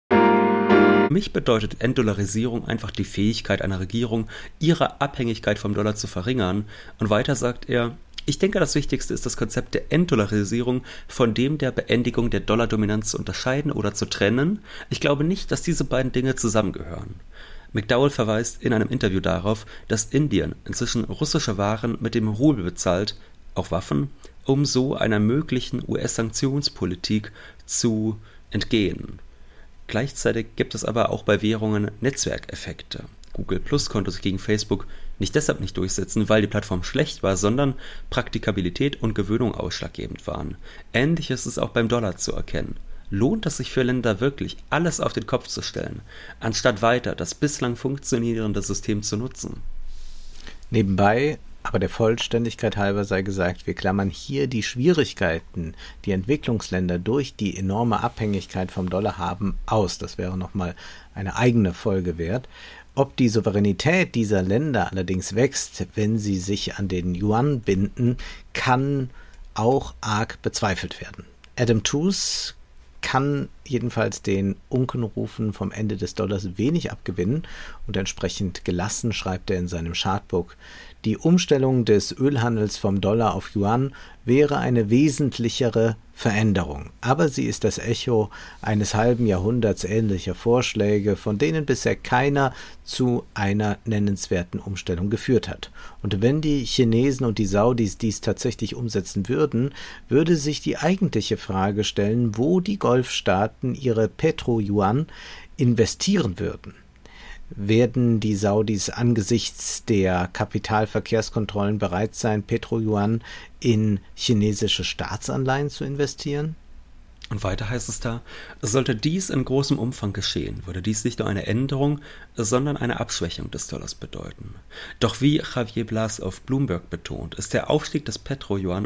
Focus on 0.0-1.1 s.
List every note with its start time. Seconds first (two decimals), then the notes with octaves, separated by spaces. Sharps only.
0.11 G#2 G3 A#3 F4 A#4
0.69 G#2 G3 A#3 F4 A#4